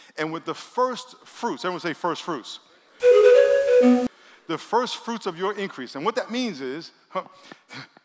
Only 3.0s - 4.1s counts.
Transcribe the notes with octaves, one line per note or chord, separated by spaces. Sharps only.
B4
G#4
B4
C#5
B4
B3